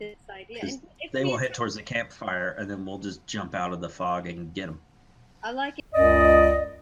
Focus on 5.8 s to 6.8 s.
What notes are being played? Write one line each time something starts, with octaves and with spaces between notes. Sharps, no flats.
C#2 F#2 D5 D#5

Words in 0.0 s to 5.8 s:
this idea. They will hit towards the campfire, and then we'll just jump out of the fog and get them. I like